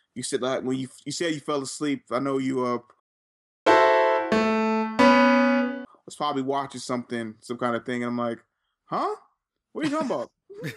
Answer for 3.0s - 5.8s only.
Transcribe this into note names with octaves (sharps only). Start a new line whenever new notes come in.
E4 F#4 A4 C5
A3
B3 C#4 B5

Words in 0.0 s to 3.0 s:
you said like when you you said you fell asleep. I know you uh